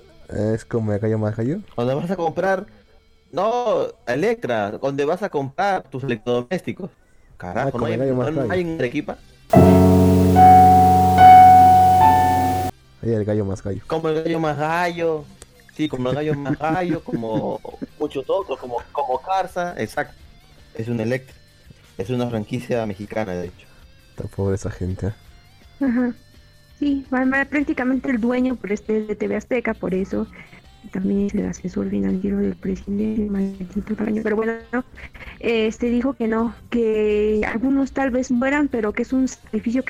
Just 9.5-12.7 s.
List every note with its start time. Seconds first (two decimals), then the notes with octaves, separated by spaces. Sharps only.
9.53 F#2 C#3 F#3 A3 E5
10.36 F#5
11.18 F#5
12.01 A5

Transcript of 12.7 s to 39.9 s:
Ahí el gallo más gallo. Como el gallo más gallo. Sí, como el gallo más gallo, como muchos otros, como, como Carza, exacto. Es un Electra. Es una franquicia mexicana, de hecho. Está pobre esa gente. ¿eh? Ajá. Sí, va- va prácticamente el dueño por este de TV Azteca, por eso. Y También es el asesor financiero del presidente, maldito tamaño. Pero bueno, no. este dijo que no, que algunos tal vez mueran, pero que es un sacrificio que